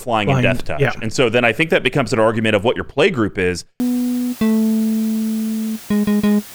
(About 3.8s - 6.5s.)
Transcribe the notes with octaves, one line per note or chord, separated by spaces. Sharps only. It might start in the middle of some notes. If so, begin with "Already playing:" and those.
Already playing: B3
A3
G#3
G#3
G#3